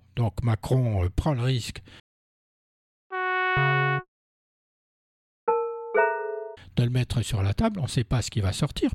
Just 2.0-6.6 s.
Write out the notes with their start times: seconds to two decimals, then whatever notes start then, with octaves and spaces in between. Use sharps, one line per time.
3.13 F#4
3.57 C#3
5.48 A#4 A5
5.94 G#4 A4 C5 E5 A#5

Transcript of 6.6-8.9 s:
de le mettre sur la table. On ne sait pas ce qui va sortir.